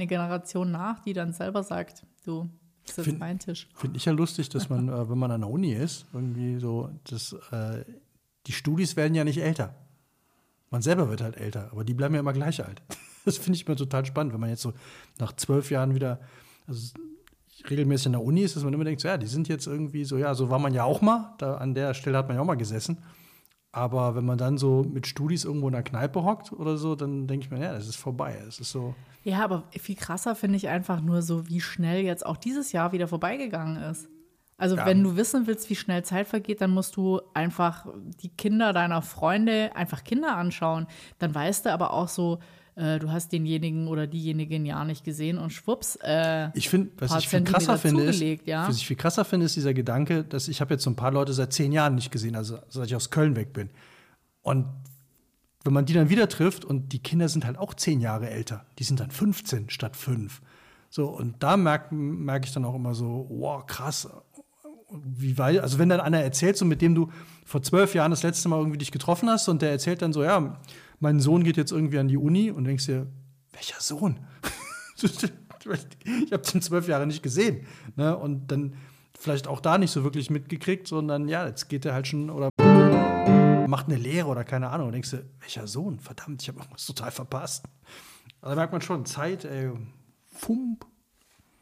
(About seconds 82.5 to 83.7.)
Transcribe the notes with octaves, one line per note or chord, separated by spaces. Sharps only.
D3 G3 A4
G4
F2 F4
D3 G3